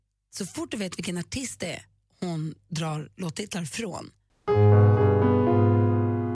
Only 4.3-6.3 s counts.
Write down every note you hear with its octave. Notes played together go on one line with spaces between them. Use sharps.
G#2 G#4
B2
G2 G#4
B3
G#2 F4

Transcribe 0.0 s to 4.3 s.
så fort du vet vilken artist det är hon drar låttitlar från,